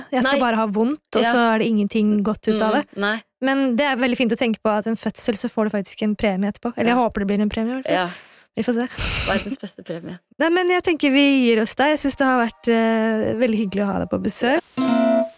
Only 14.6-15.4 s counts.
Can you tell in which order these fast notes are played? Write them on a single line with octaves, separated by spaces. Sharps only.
C4 E4 D4 A#3